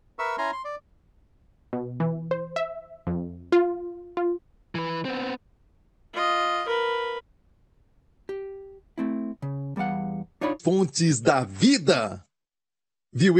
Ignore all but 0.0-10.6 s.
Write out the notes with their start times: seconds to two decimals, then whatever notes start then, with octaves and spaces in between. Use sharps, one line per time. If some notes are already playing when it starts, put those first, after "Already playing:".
0.19 A#4 B4 E5 C#6 E6
0.38 C#4 E4 G#5 A#5 C6
0.53 C6
0.65 D5
1.73 B2
2.00 E3
2.31 C5
2.56 E5
3.07 F2
3.52 F4
4.17 F4
4.75 E3 B4
5.05 B3 C4
6.13 F4 D#5
6.66 A#4 B4
8.29 G4
8.98 A3 C4 E4
9.42 C#3
9.76 E2 G3 B3 F5 F#5
10.41 D4 D#4 F4 C#5 D5 B5